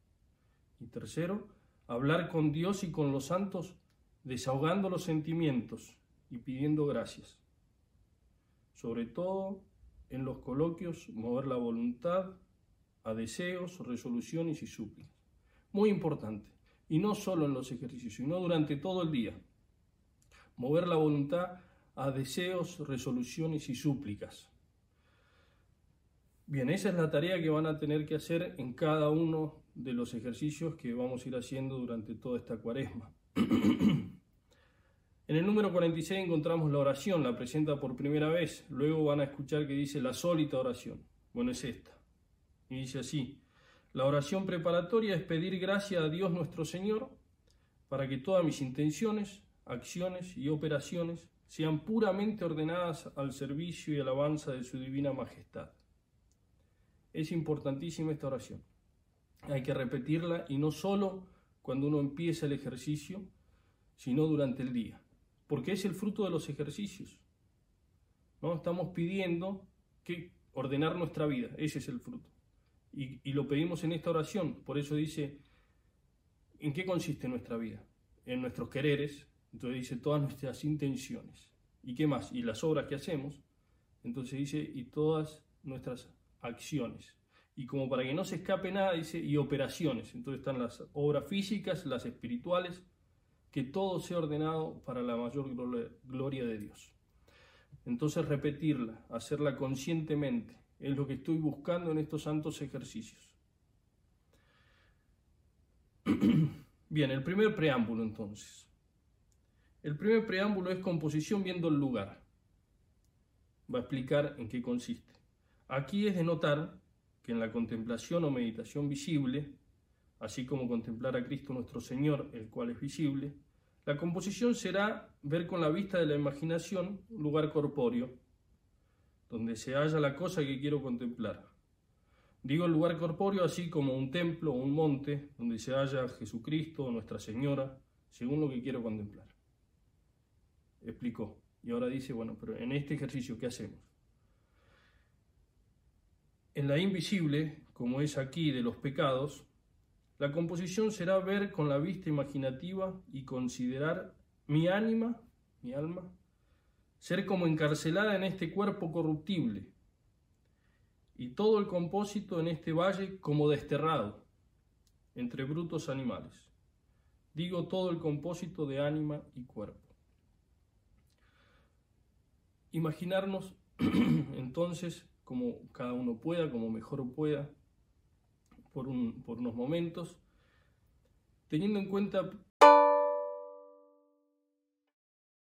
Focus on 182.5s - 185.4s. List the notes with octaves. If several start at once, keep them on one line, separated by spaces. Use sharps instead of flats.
D4 B4 D5